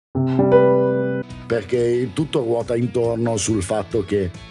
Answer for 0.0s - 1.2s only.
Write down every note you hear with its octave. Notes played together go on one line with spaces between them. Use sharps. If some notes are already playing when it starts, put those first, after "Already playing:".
C3
G3
B4